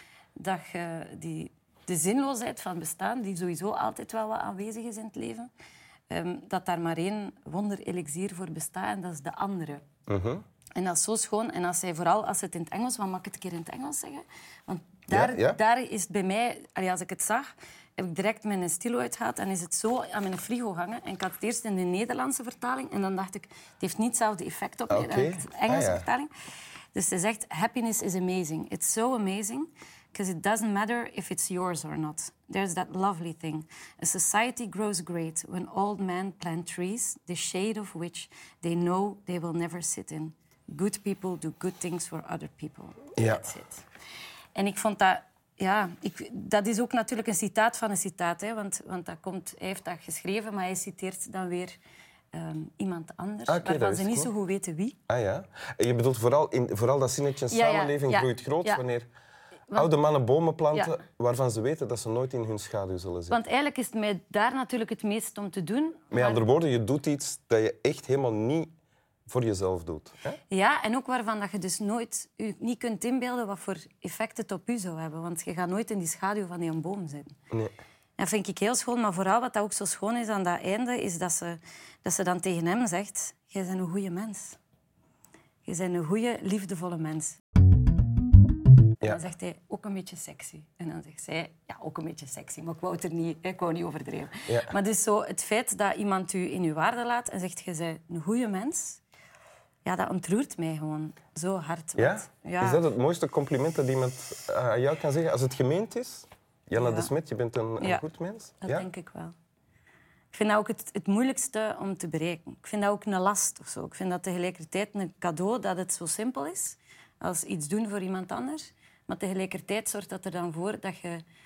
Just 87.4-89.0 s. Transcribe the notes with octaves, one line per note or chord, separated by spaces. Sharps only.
F#2
B1
E3
A#2
B3
G2
D#4
C3
A2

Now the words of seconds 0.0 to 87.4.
dat je die, de zinloosheid van bestaan, die sowieso altijd wel wat aanwezig is in het leven, ehm, dat daar maar één wonder-elixier voor bestaat en dat is de andere. Mhm. En dat is zo schoon. En als hij vooral als het in het Engels, wat mag ik het een keer in het Engels zeggen? Want daar, Ja, ja. daar is bij mij, als ik het zag, heb ik direct mijn stilo uitgehaald en is het zo aan mijn frigo hangen. En ik had het eerst in de Nederlandse vertaling en dan dacht ik, het heeft niet hetzelfde effect op Oké. dan ik de Engelse Ah, ja. vertaling. Dus ze zegt, happiness is amazing. It's so amazing because it doesn't matter if it's yours or not. There's that lovely thing. A society grows great when old men plant trees, the shade of which they know they will never sit in. Good people do good things for other people. Ja. That's it. En ik vond dat... Ja, ik, dat is ook natuurlijk een citaat van een citaat. Hè, want, want dat komt, hij heeft dat geschreven, maar hij citeert dan weer ehm, iemand anders, Ah, waarvan ze niet cool. zo goed weten wie. Ah ja? Je bedoelt vooral, in, vooral dat zinnetje, Ja, samenleving ja, groeit groot ja. wanneer oude mannen bomen planten waarvan ze weten dat ze nooit in hun schaduw zullen zitten. Want eigenlijk is het mij daar natuurlijk het meest om te doen. Met andere woorden, je doet iets dat je echt helemaal niet voor jezelf doet. Hè? Ja, en ook waarvan dat je dus nooit je niet kunt inbeelden wat voor effect het op u zou hebben. Want je gaat nooit in die schaduw van die boom zitten. Nee. Dat vind ik heel schoon. Maar vooral wat dat ook zo schoon is aan dat einde, is dat ze, dat ze dan tegen hem zegt... Jij bent een goede mens. Je bent een goede, liefdevolle mens.